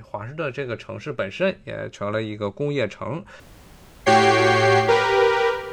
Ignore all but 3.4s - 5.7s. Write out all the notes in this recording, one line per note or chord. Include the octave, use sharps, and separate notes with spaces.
A2 F#4 G4 C#5 G5 C7
G4 A#4 B4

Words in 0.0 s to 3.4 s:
华盛顿这个城市本身也成了一个工业城、